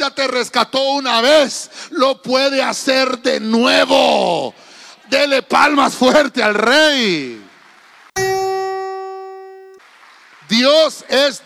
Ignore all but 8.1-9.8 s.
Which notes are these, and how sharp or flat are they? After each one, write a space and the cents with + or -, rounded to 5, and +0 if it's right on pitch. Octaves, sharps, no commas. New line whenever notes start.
G4 -45